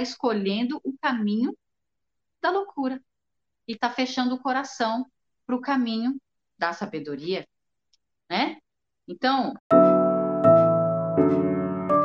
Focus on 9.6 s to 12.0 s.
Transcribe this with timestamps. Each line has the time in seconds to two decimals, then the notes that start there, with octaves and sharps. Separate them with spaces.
9.71 D2 D3 F#3 B3 E4 E5 E6
10.43 A2 E3 B3 E4 E5 E6
11.17 F#2 D3 F#3 A3
11.89 D3 D5 D6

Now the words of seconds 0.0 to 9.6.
escolhendo o caminho da loucura e está fechando o coração para o caminho da sabedoria, né? Então,